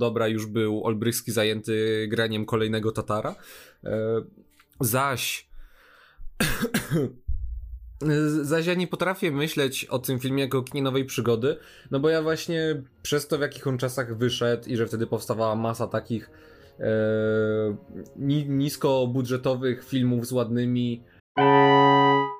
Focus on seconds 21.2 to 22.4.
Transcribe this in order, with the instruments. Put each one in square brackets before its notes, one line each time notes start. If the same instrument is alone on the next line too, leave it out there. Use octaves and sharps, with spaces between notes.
[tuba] C#3 [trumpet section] G#4 B5 [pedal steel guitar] F#5 G5 A5